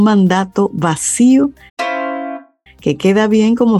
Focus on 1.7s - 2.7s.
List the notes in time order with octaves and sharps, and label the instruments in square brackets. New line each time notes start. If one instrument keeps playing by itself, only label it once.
[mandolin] C#4 E4 F4 C5